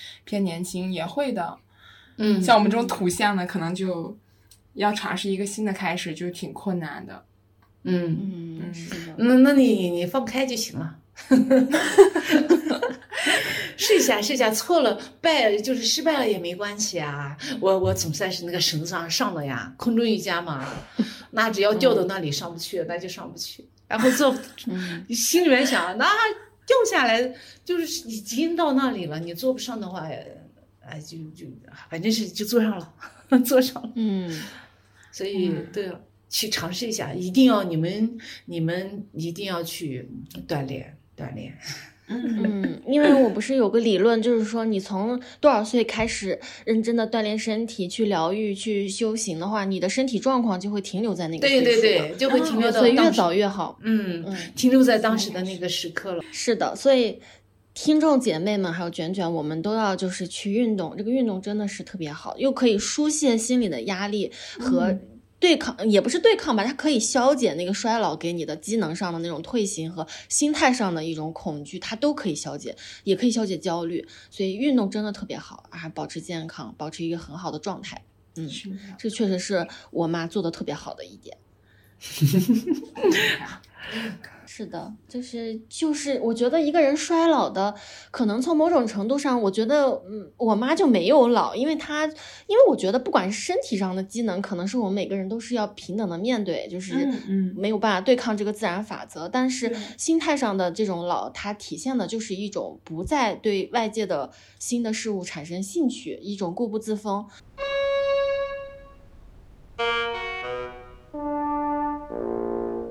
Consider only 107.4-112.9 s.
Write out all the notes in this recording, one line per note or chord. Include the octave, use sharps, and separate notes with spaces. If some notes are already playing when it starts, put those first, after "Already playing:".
C#5
A#3
F#4
B2
D4
A#1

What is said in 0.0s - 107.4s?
偏年轻也会的。嗯，像我们这种土象的，可能就要尝试一个新的开始，就挺困难的。嗯嗯，是的。那那你你放开就行了。试一下，试一下，错了败就是失败了也没关系啊。我我总算是那个绳子上上了呀，空中瑜伽嘛，那只要掉到那里上不去，那就上不去。然后做，你心里面想，那掉下来就是已经到那里了，你坐不上的话，哎，就就反正是就坐上了，坐上了。嗯，所以对，去尝试一下，一定要你们你们一定要去锻炼锻炼。嗯，因为我不是有个理论，就是说你从多少岁开始认真的锻炼身体，去疗愈、去修行的话，你的身体状况就会停留在那个对对对，就会停留到所以越早越好。嗯嗯，停留在当时的那个时刻了。是的，所以听众姐妹们还有卷卷，我们都要就是去运动，这个运动真的是特别好，又可以疏泄心理的压力和。对抗也不是对抗吧，它可以消解那个衰老给你的机能上的那种退行和心态上的一种恐惧，它都可以消解，也可以消解焦虑。所以运动真的特别好啊，保持健康，保持一个很好的状态。嗯，这确实是我妈做的特别好的一点。是的，就是就是，我觉得一个人衰老的，可能从某种程度上，我觉得，嗯，我妈就没有老，因为她，因为我觉得，不管是身体上的机能，可能是我们每个人都是要平等的面对，就是嗯没有办法对抗这个自然法则。但是心态上的这种老，它体现的就是一种不再对外界的新的事物产生兴趣，一种固步自封。